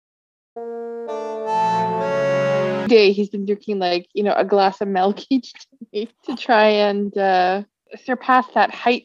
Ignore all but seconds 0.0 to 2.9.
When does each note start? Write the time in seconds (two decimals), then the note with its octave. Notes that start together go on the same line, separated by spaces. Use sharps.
0.56 A#3
1.08 A3 D4
1.44 A#2 F3 F#3 A4
2.00 C#3 F#3 G#3 C#4